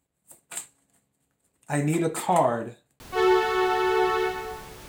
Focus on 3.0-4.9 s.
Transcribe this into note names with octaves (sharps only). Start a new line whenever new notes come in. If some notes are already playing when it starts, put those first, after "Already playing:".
F#4 A4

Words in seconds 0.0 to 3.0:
I need a card